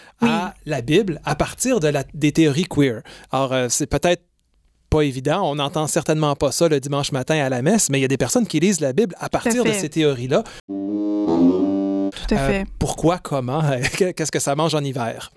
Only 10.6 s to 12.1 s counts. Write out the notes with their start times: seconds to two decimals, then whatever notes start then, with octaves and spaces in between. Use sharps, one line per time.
10.69 G2
10.88 G#2
11.27 E2
11.37 F2
11.48 F#2
11.58 G2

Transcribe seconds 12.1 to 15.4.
Tout à fait. Euh, pourquoi, comment, qu'est-ce que ça mange en hiver?